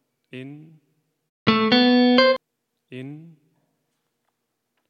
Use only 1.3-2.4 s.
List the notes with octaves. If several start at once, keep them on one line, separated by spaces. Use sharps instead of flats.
A3
B3
C5